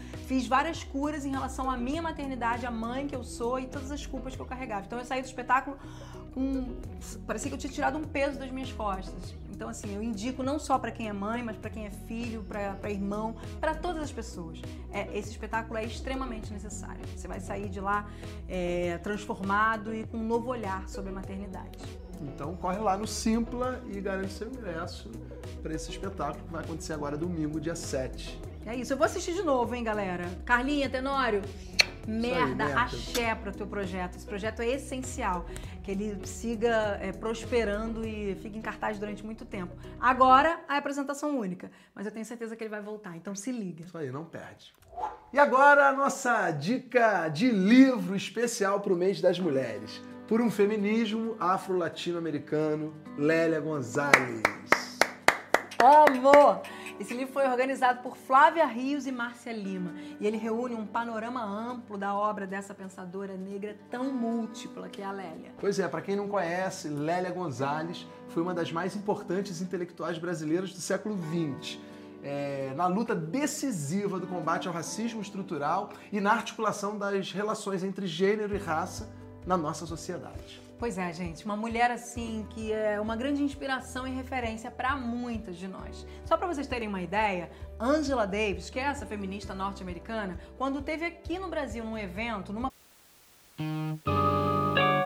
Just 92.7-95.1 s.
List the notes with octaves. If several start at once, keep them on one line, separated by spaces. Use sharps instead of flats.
D#3
F#2 D3 G3 G#4 D5 D#6
C#5 F#5 D6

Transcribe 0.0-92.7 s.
fiz várias curas em relação à minha maternidade, a mãe que eu sou e todas as culpas que eu carregava. Então eu saí do espetáculo com. parecia que eu tinha tirado um peso das minhas costas. Então, assim, eu indico não só para quem é mãe, mas para quem é filho, para irmão, para todas as pessoas. É, esse espetáculo é extremamente necessário. Você vai sair de lá é, transformado e com um novo olhar sobre a maternidade. Então, corre lá no Simpla e garante seu ingresso para esse espetáculo que vai acontecer agora domingo, dia 7. É isso, eu vou assistir de novo, hein, galera? Carlinha, Tenório, merda, aí, merda. axé para o teu projeto. Esse projeto é essencial, que ele siga é, prosperando e fique em cartaz durante muito tempo. Agora, a apresentação única, mas eu tenho certeza que ele vai voltar, então se liga. Isso aí, não perde. E agora a nossa dica de livro especial para o mês das mulheres. Por um feminismo afro-latino-americano, Lélia Gonzalez. Amor! Esse livro foi organizado por Flávia Rios e Márcia Lima e ele reúne um panorama amplo da obra dessa pensadora negra tão múltipla que é a Lélia. Pois é, para quem não conhece, Lélia Gonzalez foi uma das mais importantes intelectuais brasileiras do século XX. É, na luta decisiva do combate ao racismo estrutural e na articulação das relações entre gênero e raça na nossa sociedade. Pois é, gente, uma mulher assim que é uma grande inspiração e referência para muitas de nós. Só para vocês terem uma ideia, Angela Davis, que é essa feminista norte-americana, quando teve aqui no Brasil num evento, numa